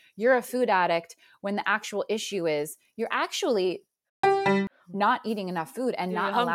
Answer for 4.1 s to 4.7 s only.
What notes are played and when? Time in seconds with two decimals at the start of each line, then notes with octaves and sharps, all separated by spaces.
4.23 G4
4.46 G3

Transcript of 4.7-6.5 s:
not eating enough food and not you're hungry.